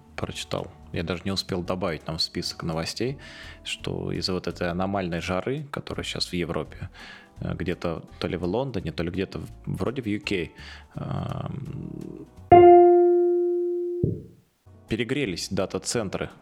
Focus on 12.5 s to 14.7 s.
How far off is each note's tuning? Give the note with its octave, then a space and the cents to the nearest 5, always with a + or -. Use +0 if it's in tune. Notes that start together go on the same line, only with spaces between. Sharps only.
F4 +10 F5 +0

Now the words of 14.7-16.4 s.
перегрелись дата-центры